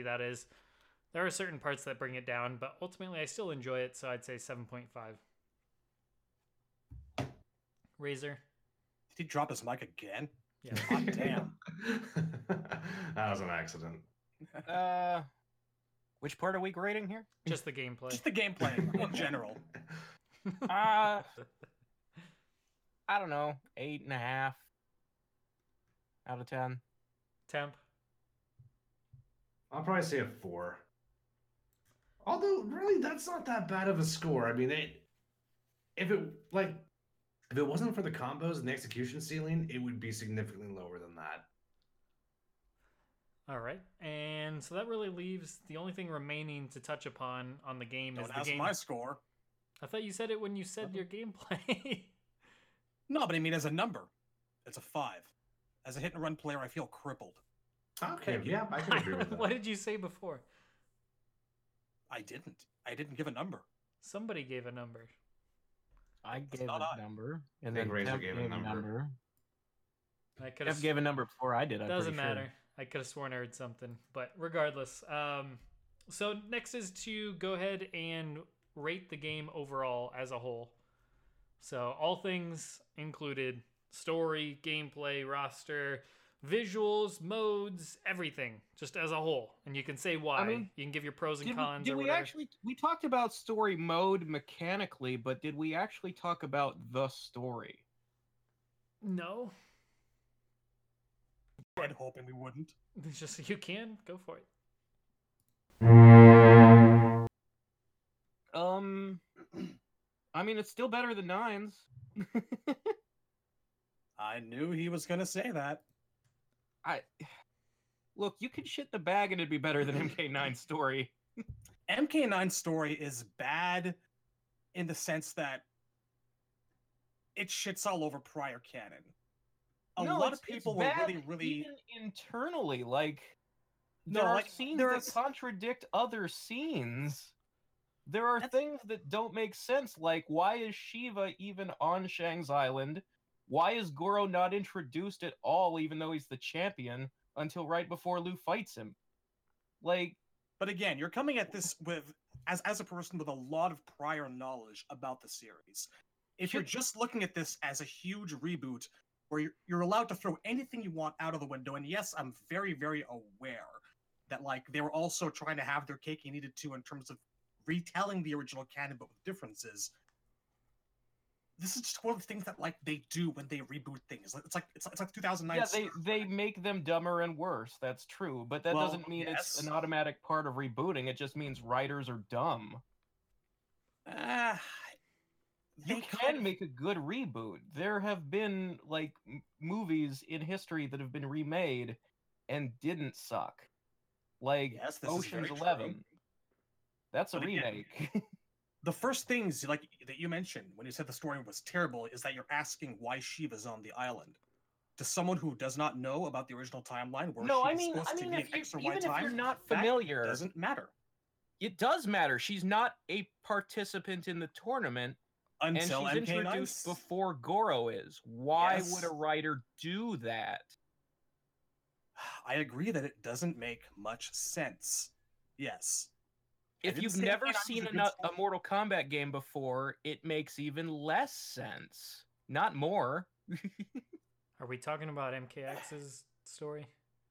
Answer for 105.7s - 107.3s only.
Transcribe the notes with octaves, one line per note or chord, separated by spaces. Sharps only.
A#2